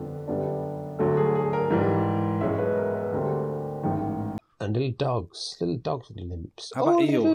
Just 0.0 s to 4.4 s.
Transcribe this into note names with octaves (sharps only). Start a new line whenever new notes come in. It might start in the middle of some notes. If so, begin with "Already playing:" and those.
Already playing: F2 D3 G3 B3 D4
F#2 D3 G3 B3 D4
D2 D3 F#3 A4
G#4
G#4
A#4
G#2 E3 G3
B1 B2 G#3 C#4 E5
B4
A#4
B4
D2 D3 G3 C4 A#4
A1 G#2 D#3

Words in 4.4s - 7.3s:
and little dogs, little dogs with limps. How about Oh, eel?